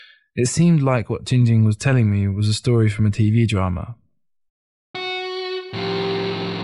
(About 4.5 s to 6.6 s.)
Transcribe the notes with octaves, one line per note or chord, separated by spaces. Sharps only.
F#4
A2 F3 G4